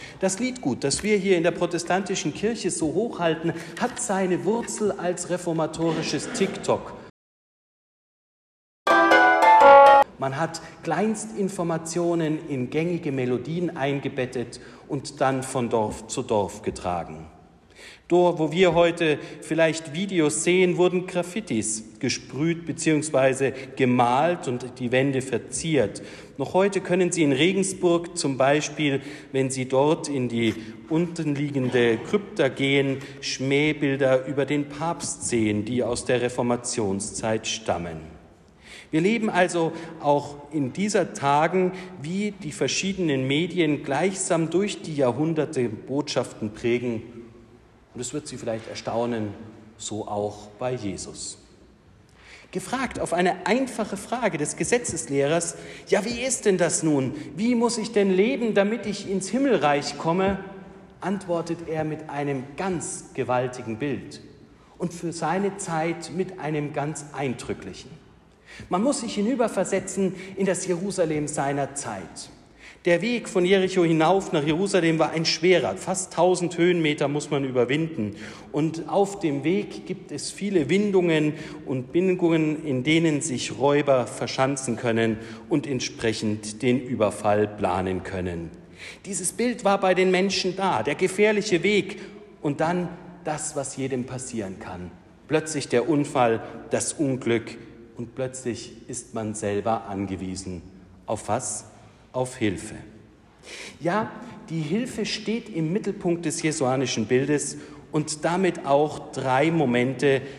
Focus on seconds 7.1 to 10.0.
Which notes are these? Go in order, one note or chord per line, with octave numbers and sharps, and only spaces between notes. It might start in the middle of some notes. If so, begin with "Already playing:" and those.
G3 E4 G4 D6
G#4 D5 F#5
F5 A5
C#4 B4
D#5